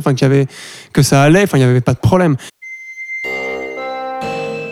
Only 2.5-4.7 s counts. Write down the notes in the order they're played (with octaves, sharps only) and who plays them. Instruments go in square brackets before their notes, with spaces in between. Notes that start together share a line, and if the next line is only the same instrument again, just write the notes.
[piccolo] C7
[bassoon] C2 [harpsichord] A#5
[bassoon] C4 [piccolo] E6
[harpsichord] A2 D#3 [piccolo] E7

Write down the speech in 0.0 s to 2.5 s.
Enfin, qu'il avait, que ça allait. Enfin, il y avait pas de problème.